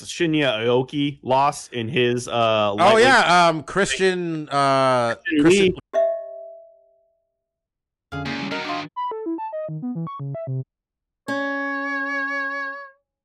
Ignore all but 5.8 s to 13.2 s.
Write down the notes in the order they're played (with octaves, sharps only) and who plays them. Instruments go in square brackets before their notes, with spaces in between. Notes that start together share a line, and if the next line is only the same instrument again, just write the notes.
[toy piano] G4 D#5 E5
[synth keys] F2 D3 [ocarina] C#4 [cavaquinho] G#4 F5
[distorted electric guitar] C#2 [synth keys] A#3 E4 [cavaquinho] G#4 D5
[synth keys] E3 F#3 G3
[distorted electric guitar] D#3 F#3 [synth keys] F#4 D#5 [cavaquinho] A#4
[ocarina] D4 [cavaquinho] F4 A5 D6
[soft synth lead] B5
A4
E4
A5
D#5
D#3
B3
E3
C#6
C#3
E5
C3
[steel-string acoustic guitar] C#4 [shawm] C#5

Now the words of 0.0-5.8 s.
Shinya Aoki lost in his. Uh, oh yeah, um, Christian, uh, Christian Christian, Lee.